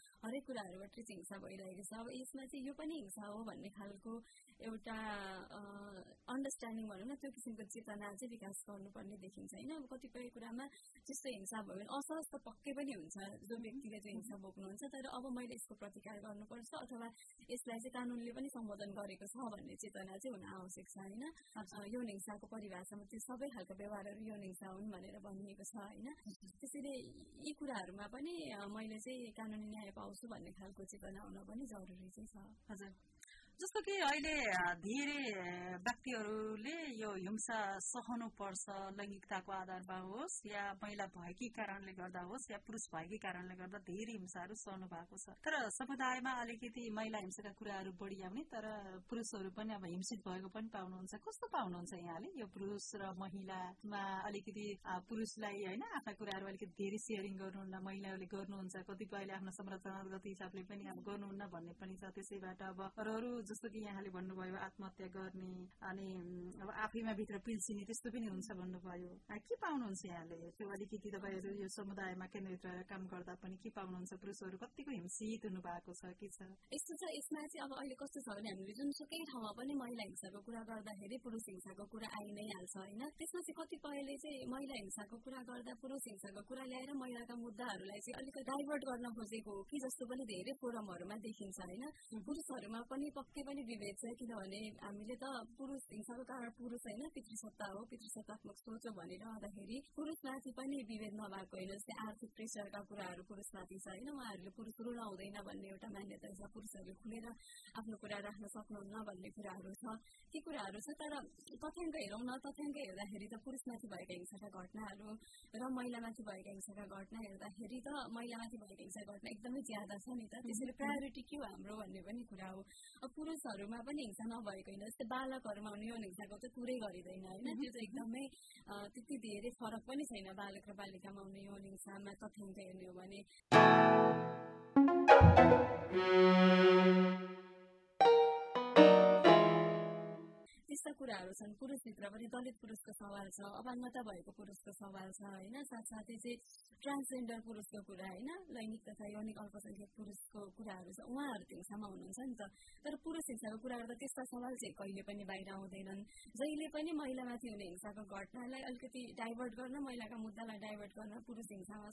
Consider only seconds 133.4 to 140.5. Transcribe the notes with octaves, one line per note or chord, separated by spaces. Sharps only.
B2 E3 A3
C#4
F4
A#4 B4 C#5 D#5 G5 G#5
F2 A2 E3
B3 E4 C5 E5 F#5 A5
D4 B4
F#3
A#4 G5
B3
F#3 A#3 D4 D#4
E3 G#3 C4 E4 F4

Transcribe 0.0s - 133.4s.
हरेक कुराहरूबाट चाहिँ हिंसा भइरहेको छ अब यसमा चाहिँ यो पनि हिंसा हो भन्ने खालको एउटा अन्डरस्ट्यान्डिङ भनौँ न त्यो किसिमको चेतना चाहिँ विकास गर्नुपर्ने देखिन्छ होइन अब कतिपय कुरामा त्यस्तो हिंसा भयो भने असहज त पक्कै पनि हुन्छ जो व्यक्तिले चाहिँ हिंसा बोक्नुहुन्छ तर अब मैले यसको प्रतिकार गर्नुपर्छ अथवा यसलाई चाहिँ कानुनले पनि सम्बोधन गरेको छ भन्ने चेतना चाहिँ हुन आवश्यक छ होइन यौन हिंसाको परिभाषामा त्यो सबै खालको व्यवहारहरू यौन हिंसा हुन् भनेर भनिएको छ होइन त्यसैले यी कुराहरूमा पनि मैले चाहिँ कानुनी न्याय पाउँछु भन्ने खालको चेतना हुन पनि जरुरी चाहिँ छ हजुर जस्तो कि अहिले धेरै व्यक्तिहरूले यो हिंसा सहनु पर्छ लैङ्गिकताको आधारमा होस् या महिला भएकै कारणले गर्दा होस् या पुरुष भएकै कारणले गर्दा धेरै हिंसाहरू सहनु भएको छ। तर समुदायमा अलिकति महिला हिंसाका कुराहरू बढी आउने तर पुरुषहरू पनि अब हिंसित भएको पनि पाउनुहुन्छ। कस्तो पाउनुहुन्छ यहाँले? यो पुरुष र महिलामा अलिकति पुरुषलाई होइन आफ्ना कुराहरू अलिकति धेरै सेयरिङ गर्नुहुन्न महिलाहरूले गर्नुहुन्छ कतिपयले आफ्नो संरचनागत हिसाबले पनि अब गर्नुहुन्न भन्ने पनि छ त्यसैबाट अब अरू जस्तो कि यहाँले भन्नुभयो आत्महत्या गर्ने अनि अब आफैमा भित्र पिल्सिने त्यस्तो पनि हुन्छ भन्नुभयो। के पाउनुहुन्छ यहाँले? त्यो अलिकति तपाईँहरू यो समुदायमा केन्द्रित रहेर काम गर्दा पनि के पाउनुहुन्छ? पुरुषहरू कतिको हिंसित हुनु भएको छ के छ? यस्तो छ यसमा चाहिँ अब अहिले कस्तो छ भने हामीले जुनसुकै ठाउँमा पनि महिला हिंसाको कुरा गर्दाखेरि पुरुष हिंसाको कुरा आइ नै हाल्छ होइन? त्यसमा चाहिँ कतिपयले चाहिँ महिला हिंसाको कुरा गर्दा पुरुष हिंसाको कुरा ल्याएर महिलाका मुद्दाहरूलाई चाहिँ अलिकति डाइभर्ट गर्न खोजेको हो कि जस्तो पनि धेरै फोरमहरूमा देखिन्छ होइन? पुरुषहरूमा पनि पक्कै पक्कै पनि विभेद छ किनभने हामीले त पुरुष हिंसाको कारण पुरुष होइन पितृसत्ता हो पितृसत्तात्मक सोच हो भनिरहँदाखेरि पुरुषमाथि पनि विभेद नभएको होइन जस्तै आर्थिक प्रेसरका कुराहरू पुरुषमाथि छ होइन उहाँहरूले पुरुष रुन हुँदैन भन्ने एउटा मान्यता छ पुरुषहरूले खुलेर आफ्नो कुरा राख्न सक्नुहुन्न भन्ने कुराहरू छ ती कुराहरू छ तर तथ्याङ्क हेरौँ न तथ्याङ्क हेर्दाखेरि त पुरुषमाथि भएका हिंसाका घटनाहरू र महिलामाथि भएका हिंसाका घटना हेर्दाखेरि त महिलामाथि भएका हिंसा घटना एकदमै ज्यादा छ नि त त्यसैले प्रायोरिटी के हो हाम्रो भन्ने पनि कुरा हो पुरुषहरूमा पनि हिंसा नभएको होइन जस्तै बालकहरूमा हुने यौन हिंसाको चाहिँ कुरै गरिँदैन होइन त्यो चाहिँ एकदमै त्यति धेरै फरक पनि छैन बालक र बालिकामा हुने यौन हिंसामा तथ्याङ्क हेर्ने हो भने